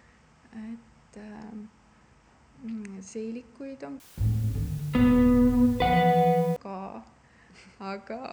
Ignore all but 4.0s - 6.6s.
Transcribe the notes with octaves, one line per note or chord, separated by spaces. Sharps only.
G#1 A2
D3 D#3
D#1 G#2 B3
E3 F3 B4 F#5